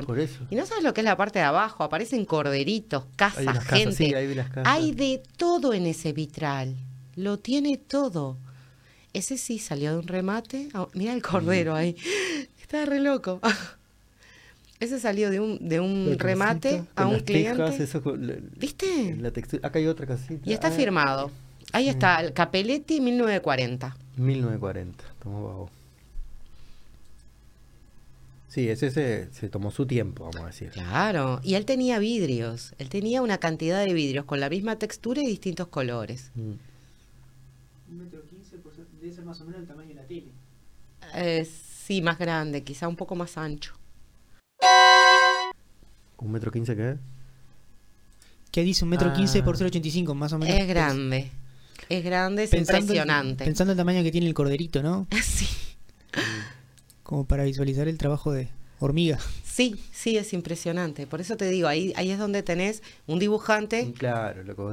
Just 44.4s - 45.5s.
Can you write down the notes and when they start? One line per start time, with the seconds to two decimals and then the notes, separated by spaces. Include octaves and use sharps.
44.62 F#4 C5 F#5 B5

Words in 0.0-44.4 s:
Por eso. Y no sabes lo que es la parte de abajo, aparecen corderitos, casas, Hay casas, gente. sí, ahí vi las casas. Hay de todo en ese vitral. Lo tiene todo. Ese sí salió de un remate. Ah, Mira el cordero ahí. Está re loco. Ese salió de un, de un remate a un tejas, cliente. eso con la- ¿Viste? La textura. Acá hay otra casita. Y está Ah, firmado. Ahí está, el Capelletti 1940. 1940. Tomó bajo. Sí, ese se, se tomó su tiempo, vamos a decir. Claro. Y él tenía vidrios. Él tenía una cantidad de vidrios con la misma textura y distintos colores. Mm. Un metro quince debe ser más o menos el tamaño de la tele. Eh, sí, más grande, quizá un poco más ancho.